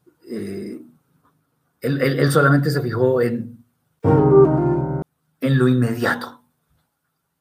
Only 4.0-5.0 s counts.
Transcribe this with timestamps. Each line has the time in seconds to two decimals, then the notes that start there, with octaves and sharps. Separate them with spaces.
4.04 C#2 C3 D#3 G3 A#4
4.18 G#4
4.31 G4
4.44 D#4
4.57 F4